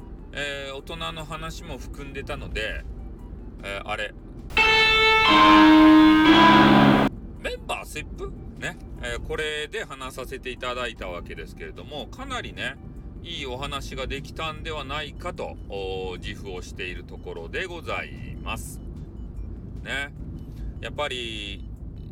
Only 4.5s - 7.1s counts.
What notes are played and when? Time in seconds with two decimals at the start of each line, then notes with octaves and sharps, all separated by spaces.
4.58 A4
5.26 D#4 C6
6.25 C#2 E4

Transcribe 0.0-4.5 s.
え大人の話も含んでたので、えあれ、